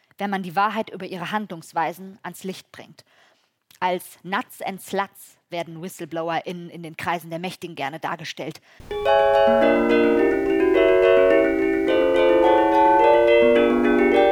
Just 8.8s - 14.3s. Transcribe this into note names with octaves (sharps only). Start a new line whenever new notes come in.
G#4
C#5 E5 G#5
G#4
C#5 E5 G#5
A#3
D4 F4 A#4 D#5
A#3
D4 F4 A#4 D#5
C#4
E4 G4
C#4
E4 G4
F#4
A#4 C#5 E5
F#4
A#4 C#5 E5
C#4
E4 G4
C#4
E4 G4
C#4
F4 A4 C5 D#5
C#4
F4 A4 C5 D#5
E4
G#4 C#5 F#5 A5
E4
G#4 C#5 F#5 A5
F4
A#4 D5
F4
A#4 D5
B3
D4 F4 G#4
B3
D4 F4 G#4
G4
A#4 D5 G5